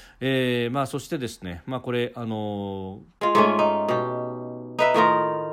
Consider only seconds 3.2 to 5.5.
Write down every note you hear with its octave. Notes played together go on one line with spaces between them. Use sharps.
G#3 F4
G#2 A3 C#4
D#4
B2 G4
D#4 B4 E5
A2 D#3 F4 A#4